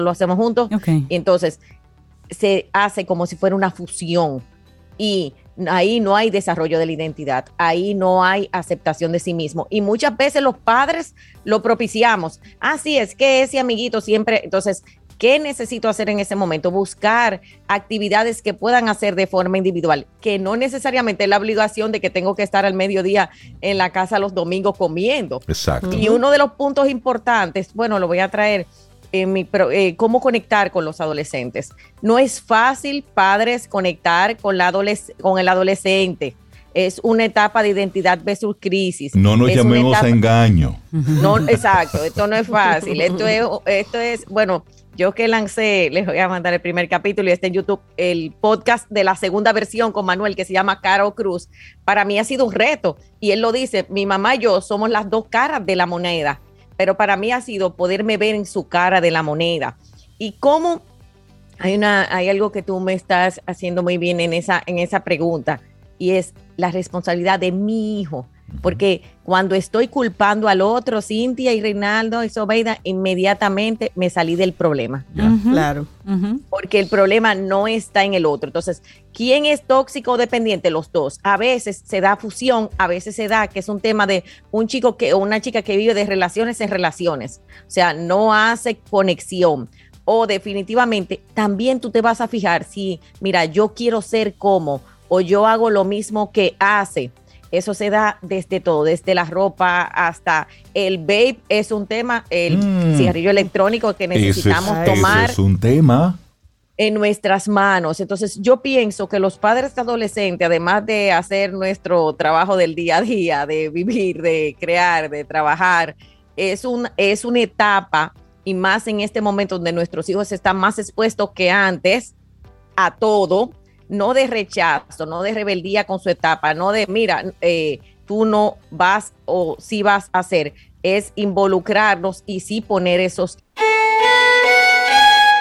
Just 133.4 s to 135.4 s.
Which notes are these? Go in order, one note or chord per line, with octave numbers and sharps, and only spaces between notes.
A4
B4
F#5
G#5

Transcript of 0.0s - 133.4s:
lo hacemos juntos. Y entonces se hace como si fuera una fusión. Y ahí no hay desarrollo de la identidad, ahí no hay aceptación de sí mismo. Y muchas veces los padres lo propiciamos. Así es que ese amiguito siempre, entonces, ¿qué necesito hacer en ese momento? Buscar actividades que puedan hacer de forma individual, que no necesariamente es la obligación de que tengo que estar al mediodía en la casa los domingos comiendo. Exacto. Y uno de los puntos importantes, bueno, lo voy a traer eh, cómo conectar con los adolescentes. No es fácil, padres, conectar con, la con el adolescente. Es una etapa de identidad versus crisis. No nos llamemos a engaño. No, exacto, esto no es fácil. Esto es, esto es, bueno, yo que lancé, les voy a mandar el primer capítulo y está en YouTube, el podcast de la segunda versión con Manuel que se llama Caro Cruz. Para mí ha sido un reto y él lo dice, mi mamá y yo somos las dos caras de la moneda pero para mí ha sido poderme ver en su cara de la moneda. Y cómo hay, una, hay algo que tú me estás haciendo muy bien en esa, en esa pregunta, y es la responsabilidad de mi hijo. Porque cuando estoy culpando al otro, Cintia y Reinaldo y Sobeida, inmediatamente me salí del problema. Claro. Porque el problema no está en el otro. Entonces, ¿quién es tóxico o dependiente? Los dos. A veces se da fusión, a veces se da que es un tema de un chico que, o una chica que vive de relaciones en relaciones. O sea, no hace conexión. O definitivamente también tú te vas a fijar si, mira, yo quiero ser como o yo hago lo mismo que hace eso se da desde todo, desde la ropa hasta el vape es un tema, el mm. cigarrillo electrónico que necesitamos tomar. es un tema en nuestras manos. Entonces, yo pienso que los padres adolescentes, además de hacer nuestro trabajo del día a día, de vivir, de crear, de trabajar, es, un, es una etapa, y más en este momento donde nuestros hijos están más expuestos que antes a todo, no de rechazo, no de rebeldía con su etapa, no de, mira, eh, tú no vas o sí vas a hacer, es involucrarnos y sí poner esos